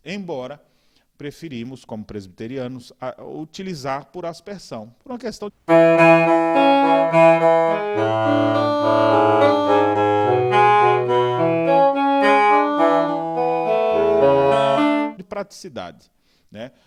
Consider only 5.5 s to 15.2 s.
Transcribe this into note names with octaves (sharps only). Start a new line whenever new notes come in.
E3
E3
E3
C#4
E3
E3
E3
G#3
A2
D4
D4
A2
G#2
D4
G#2
G#2
B2
G#3
B2
B2
E3
C#4
C#4
G#3
D4
E3
E3
B3
A3
E2
C#3
A3
D4